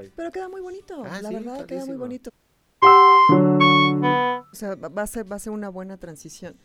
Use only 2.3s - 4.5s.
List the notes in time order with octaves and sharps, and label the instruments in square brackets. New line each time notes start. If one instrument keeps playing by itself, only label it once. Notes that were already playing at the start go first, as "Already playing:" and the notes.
[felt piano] G4 F#5 E6 [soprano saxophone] C6
[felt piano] D3 F#3
[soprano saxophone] C#6
B3